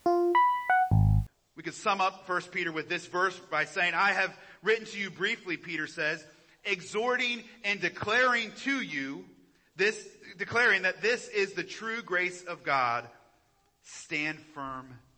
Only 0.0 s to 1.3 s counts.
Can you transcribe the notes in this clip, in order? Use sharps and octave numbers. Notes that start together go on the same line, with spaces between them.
F4
B5
F#5
G#1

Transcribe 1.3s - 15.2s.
we could sum up 1 Peter with this verse by saying, I have written to you briefly, Peter says, exhorting and declaring to you this, declaring that this is the true grace of God. Stand firm